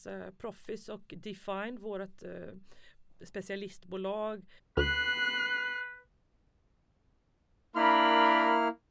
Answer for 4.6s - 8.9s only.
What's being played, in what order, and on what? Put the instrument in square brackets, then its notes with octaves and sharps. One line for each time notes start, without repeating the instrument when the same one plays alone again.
[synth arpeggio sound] D2 [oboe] B4 [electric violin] F#6 C7
[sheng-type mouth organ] A#3 E4 F6 [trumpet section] D4 A#4 B5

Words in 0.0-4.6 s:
eh, Profis och Define, vårt eh, specialistbolag